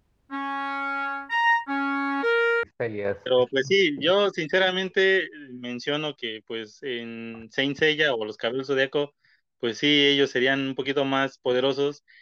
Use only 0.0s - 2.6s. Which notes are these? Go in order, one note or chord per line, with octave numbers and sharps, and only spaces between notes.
C#4
A#5
C#4
A#4